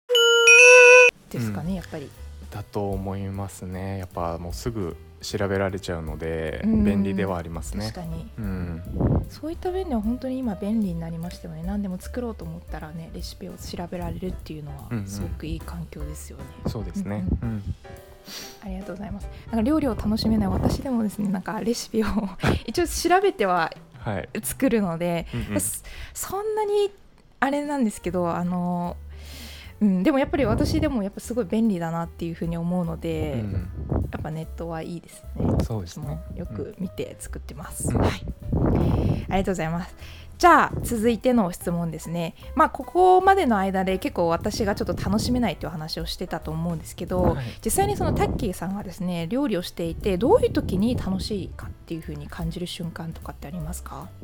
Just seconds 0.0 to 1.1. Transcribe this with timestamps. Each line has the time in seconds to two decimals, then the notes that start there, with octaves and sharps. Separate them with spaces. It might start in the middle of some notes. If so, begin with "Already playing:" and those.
0.10 B4
0.15 A#4 F#7
0.47 D#7
0.58 B4 E7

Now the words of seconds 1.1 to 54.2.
ですかね、うん、やっぱり。だと思いますね。やっぱもうすぐ調べられちゃうので便利ではありますね。確かに、うん、そういった便利は本当に今便利になりましたよね。何でも作ろうと思ったらねレシピを調べられるっていうのはすごくいい環境ですよね、うんうん、そうですね、うん、ありがとうございます。なんか料理を楽しめない私でもですねなんかレシピを一応調べては作るので、はいうん。うん、そんなにあれなんですけどあのうん、でもやっぱり私でもやっぱすごい便利だなっていうふうに思うので、うん、やっぱネットはいいですね。そうですね。よく見て作ってます、うん、はい。ありがとうございます。じゃあ続いての質問ですね。まあここまでの間で結構私がちょっと楽しめないという話をしてたと思うんですけど、はい、実際にそのタッキーさんがですね料理をしていてどういう時に楽しいかっていうふうに感じる瞬間とかってありますか？